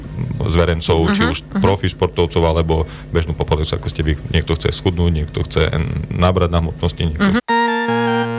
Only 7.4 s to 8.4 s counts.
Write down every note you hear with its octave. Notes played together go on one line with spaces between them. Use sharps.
A#3 A#5
A5
A#2 G#5
G5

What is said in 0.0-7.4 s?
zverencov, uh-huh, či už uh-huh. profi športovcov alebo bežnú populáciu, ako ste vy. Niekto chce schudnúť, niekto chce nabrať na hmotnosti, niekto uh-huh.